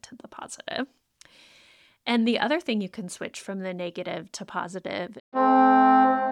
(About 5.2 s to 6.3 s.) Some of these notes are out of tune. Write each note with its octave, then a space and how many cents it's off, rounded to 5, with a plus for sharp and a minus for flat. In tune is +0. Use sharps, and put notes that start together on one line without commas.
A3 -45 C4 +0